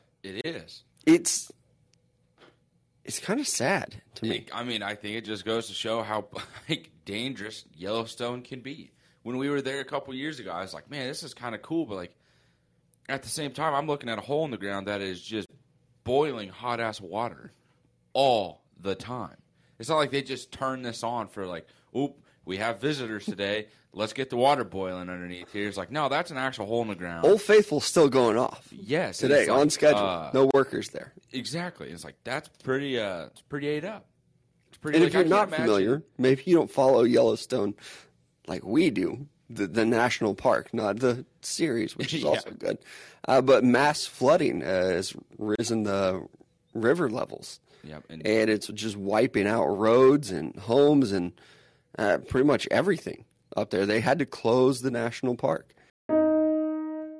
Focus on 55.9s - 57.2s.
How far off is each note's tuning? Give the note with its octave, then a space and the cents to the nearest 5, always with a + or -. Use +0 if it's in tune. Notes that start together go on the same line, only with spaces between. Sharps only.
D#4 +5